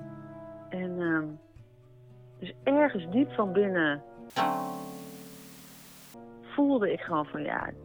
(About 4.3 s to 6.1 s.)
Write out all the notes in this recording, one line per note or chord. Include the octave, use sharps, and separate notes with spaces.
D3 F#3 A3 C4 C#4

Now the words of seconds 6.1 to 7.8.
voelde ik gewoon van ja,